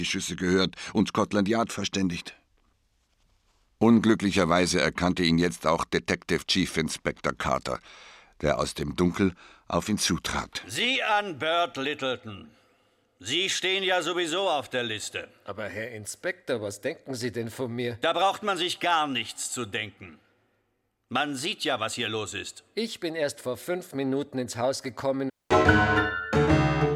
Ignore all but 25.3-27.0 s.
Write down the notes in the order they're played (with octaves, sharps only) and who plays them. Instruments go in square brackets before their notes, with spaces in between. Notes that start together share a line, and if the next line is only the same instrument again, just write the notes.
[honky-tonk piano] G1 D#4 F#4 G#5 C6 E6
D2 G#2 F#6
F6 A6
D#2 D3
C#2 D#3
D3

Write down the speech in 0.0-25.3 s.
Schüsse gehört und Scotland Yard verständigt. Unglücklicherweise erkannte ihn jetzt auch Detective Chief Inspector Carter, der aus dem Dunkel auf ihn zutrat. Sieh an, Bert Littleton. Sie stehen ja sowieso auf der Liste. Aber Herr Inspektor, was denken Sie denn von mir? Da braucht man sich gar nichts zu denken. Man sieht ja, was hier los ist. Ich bin erst vor fünf Minuten ins Haus gekommen